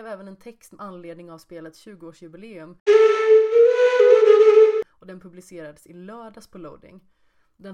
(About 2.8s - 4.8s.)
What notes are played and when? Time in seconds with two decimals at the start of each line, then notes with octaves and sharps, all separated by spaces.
2.87 G#4
2.93 A4
3.52 A#4
3.66 B4
4.00 G#4
4.10 A4
4.25 G#4
4.40 A4
4.49 G#4
4.54 A4